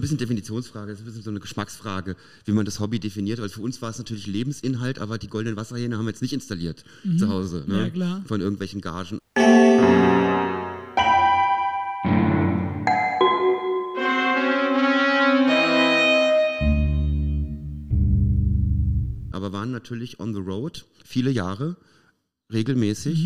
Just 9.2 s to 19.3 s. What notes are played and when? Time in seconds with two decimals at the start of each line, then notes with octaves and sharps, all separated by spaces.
9.36 C3 A3 A#3 F#4
9.78 F#2 B2
10.97 G5 B5 F#7
12.05 F#2 A2 D3
12.87 F#5
13.21 F#4
13.96 C4 F#4 C5
14.35 C4 C#4
14.75 C#4
15.48 E3 D#5
16.61 D2
17.90 D1 B1 G2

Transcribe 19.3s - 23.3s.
aber waren natürlich on the road viele Jahre, regelmäßig,